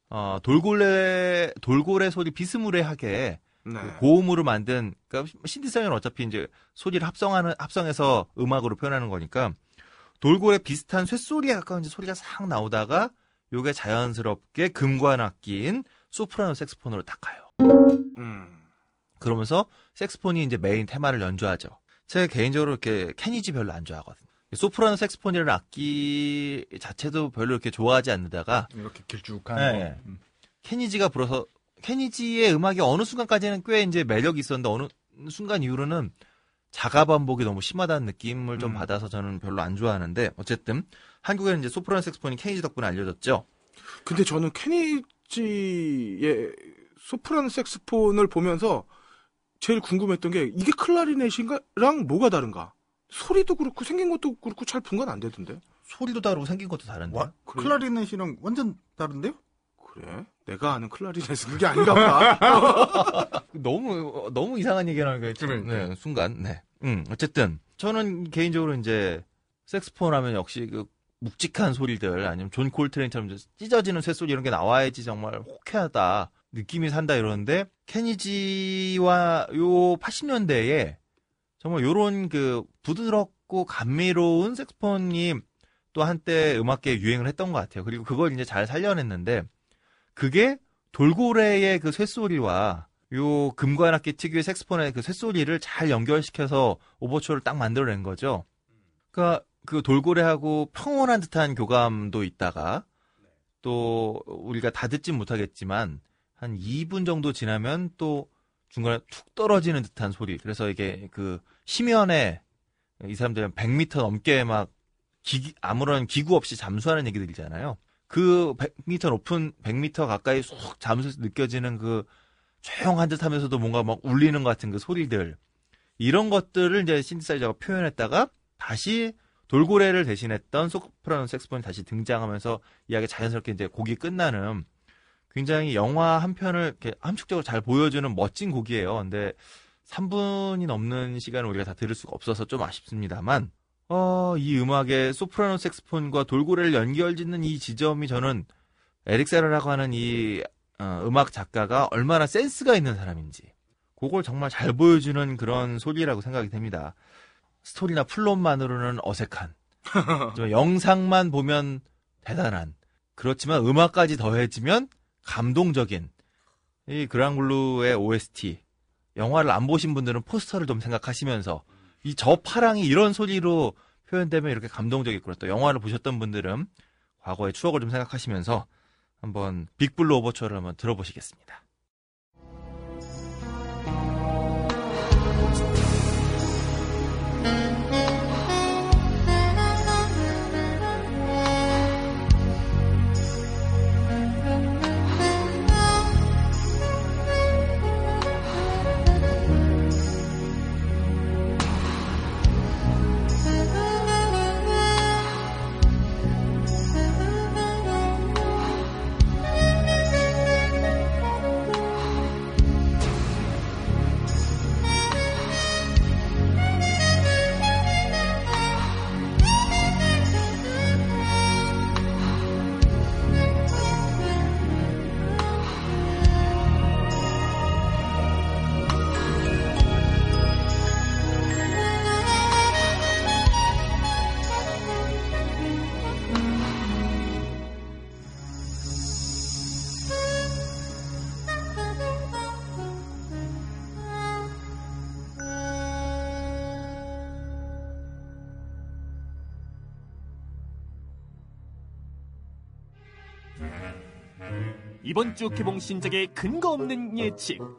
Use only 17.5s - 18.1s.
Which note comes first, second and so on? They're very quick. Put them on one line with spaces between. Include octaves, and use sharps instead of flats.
C4 A#4 C#4